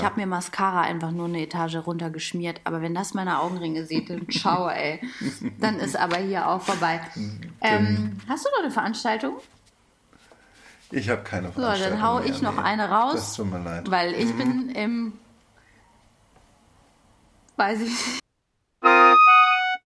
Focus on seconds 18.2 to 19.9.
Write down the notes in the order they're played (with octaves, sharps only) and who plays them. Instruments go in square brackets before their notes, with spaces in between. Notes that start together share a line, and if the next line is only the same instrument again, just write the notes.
[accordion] C4 F4 A#4 [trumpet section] D#6
[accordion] F#5